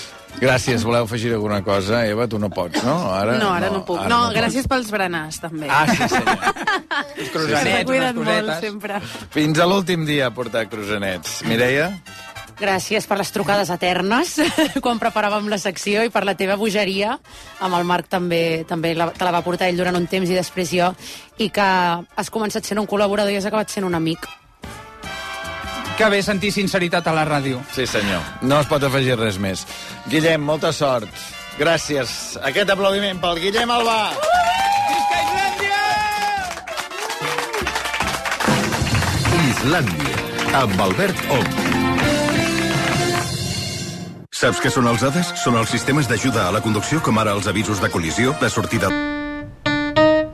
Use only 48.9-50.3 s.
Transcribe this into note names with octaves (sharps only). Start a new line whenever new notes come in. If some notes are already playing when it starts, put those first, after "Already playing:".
Already playing: D4
D4
D#4